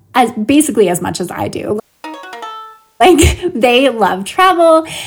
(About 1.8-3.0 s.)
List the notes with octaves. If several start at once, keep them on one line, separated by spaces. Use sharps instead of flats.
D#4
C#5
F#4
A#3
A4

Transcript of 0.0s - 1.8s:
as basically as much as I do.